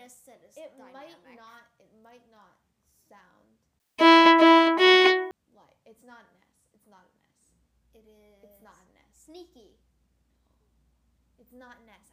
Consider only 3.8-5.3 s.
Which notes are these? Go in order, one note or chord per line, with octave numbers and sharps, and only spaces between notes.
E4
E4
F#4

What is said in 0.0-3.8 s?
just said it's It dynamic. might not. It might not sound